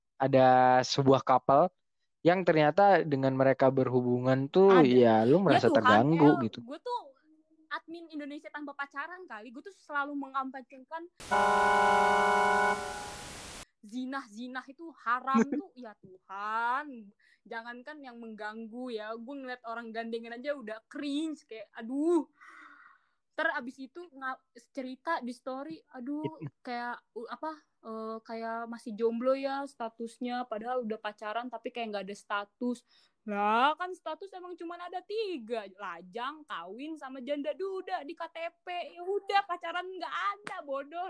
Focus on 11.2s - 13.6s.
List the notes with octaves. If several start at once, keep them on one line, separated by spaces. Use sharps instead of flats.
G3 G#3 F#5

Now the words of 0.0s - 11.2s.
ada sebuah couple yang ternyata dengan mereka berhubungan tuh Ada. ya lu Ya merasa Tuhan, terganggu El, gitu. gue tuh admin Indonesia tanpa pacaran kali. Gue tuh selalu mengampanyekan